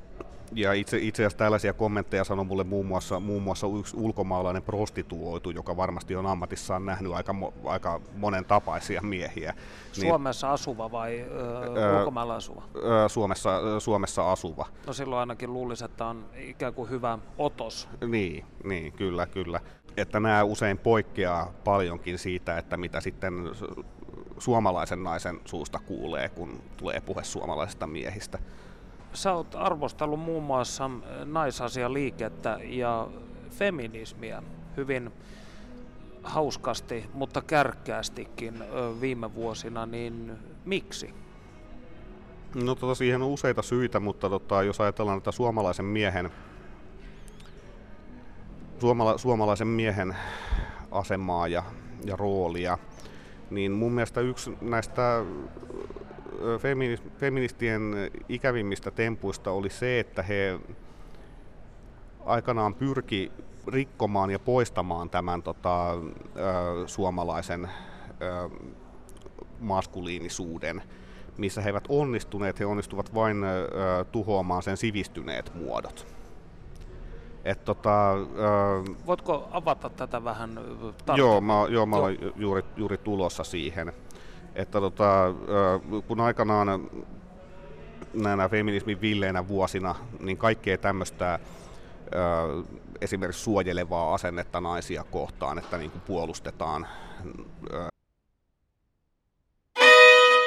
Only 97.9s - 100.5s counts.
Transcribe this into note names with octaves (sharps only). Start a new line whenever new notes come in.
B4 D#5